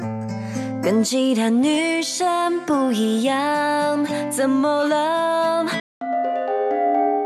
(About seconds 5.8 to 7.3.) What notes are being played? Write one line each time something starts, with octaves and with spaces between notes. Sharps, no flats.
C4 F5
D#5
G4 C5
D#5
G#4 G5
D4 F5
G#4 G5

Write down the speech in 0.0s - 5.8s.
跟其他女生不一样，怎么了？